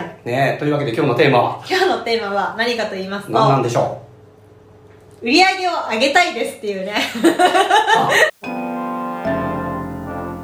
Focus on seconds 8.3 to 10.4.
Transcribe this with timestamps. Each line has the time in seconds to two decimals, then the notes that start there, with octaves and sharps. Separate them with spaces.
8.44 D3 F3 G3 B3 D#7
8.75 C5
9.25 F1 C#3 C5 E5 A6
10.06 F2 D4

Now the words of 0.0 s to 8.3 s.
いねというわけで今日のテーマは？今日のテーマは何かと言いますと、何なんでしょ売り上げを上げたいですっていうね、